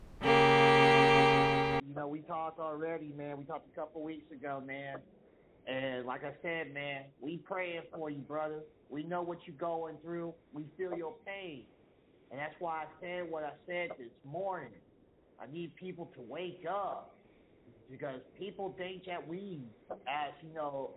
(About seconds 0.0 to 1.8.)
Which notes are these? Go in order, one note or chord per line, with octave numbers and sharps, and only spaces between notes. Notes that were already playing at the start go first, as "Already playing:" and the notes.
C#3 A#3 G4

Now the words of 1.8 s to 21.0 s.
You know, we talked already, man. We talked a couple weeks ago, man. And like I said, man, we praying for you, brother. We know what you're going through. We feel your pain. And that's why I said what I said this morning. I need people to wake up because people think that we, as you know,